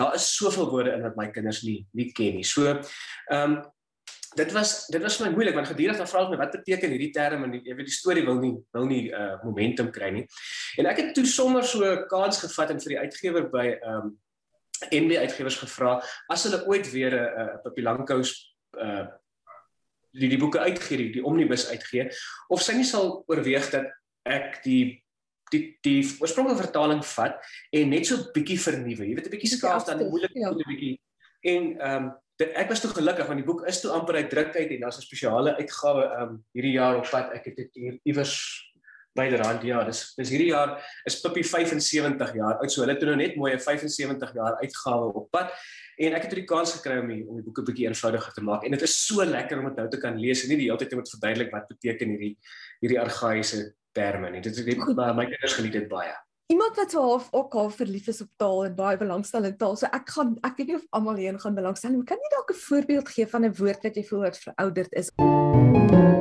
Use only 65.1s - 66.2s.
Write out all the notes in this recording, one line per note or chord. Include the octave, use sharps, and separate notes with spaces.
D3 D4 F4 A5
B2 D3
A#2 G#3 G#5
F3 D#4 F#4 C#5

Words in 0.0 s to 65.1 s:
Daar is soveel woorde in wat my kinders nie nie ken nie. So um dit was dit was vir my moeilik want gedurig dan vra hulle my wat beteken hierdie term en jy weet die storie wil nie wil nie uh momentum kry nie. En ek het toe sommer so 'n kans gevat en vir die uitgewer by um NB uitgewers gevra as hulle ooit weer 'n uh, Pippi Lankhous uh die die boeke uitgee, die, die omnibus uitgee of sy nie sal oorweeg dat ek die die die oorspronklike vertaling vat en net so bietjie vernuwe. Jy weet 'n bietjie skaaf dan moeilik 'n ja. bietjie en ehm um, ek was toe gelukkig want die boek is toe amper uit druk uit en daar's 'n spesiale uitgawe um hierdie jaar op pad. Ek het dit hier iewers byderhand ja, dis dis hierdie jaar is Pippi 75 jaar oud. So hulle het nou net mooi 'n 75 jaar uitgawe op pad. En ek het die kans gekry om die, om die boeke bietjie eenvoudiger te maak en dit is so lekker om dit nou te kan lees en nie die hele tyd moet verduidelik wat beteken hierdie hierdie argaïese terme nie. Dit is net my kinders geniet dit baie iemand wat so half ook half verlief is op taal en baie belangstel in taal. So ek gaan ek weet nie of almal hier gaan belangstel nie. Kan jy dalk 'n voorbeeld gee van 'n woord wat jy voel wat verouderd is